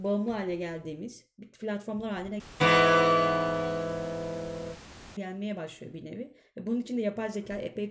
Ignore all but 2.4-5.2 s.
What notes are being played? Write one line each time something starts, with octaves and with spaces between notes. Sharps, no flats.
G#2 E3 B3